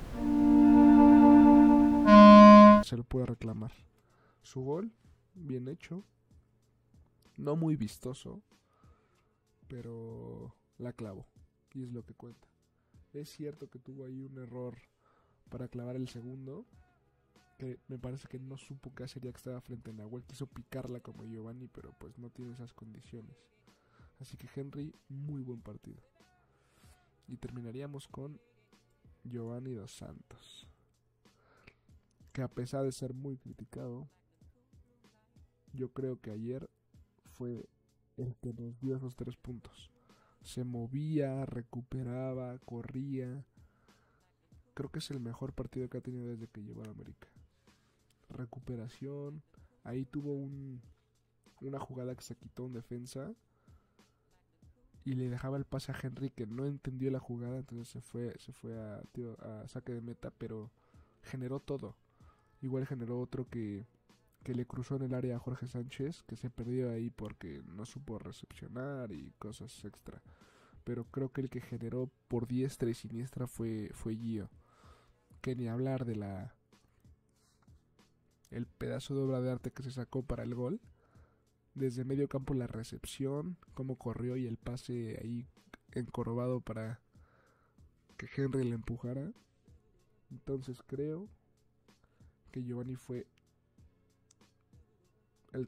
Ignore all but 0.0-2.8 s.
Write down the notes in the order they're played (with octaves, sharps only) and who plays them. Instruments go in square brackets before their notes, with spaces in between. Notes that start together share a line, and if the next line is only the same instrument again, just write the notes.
[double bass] A#3 D4
[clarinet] G#3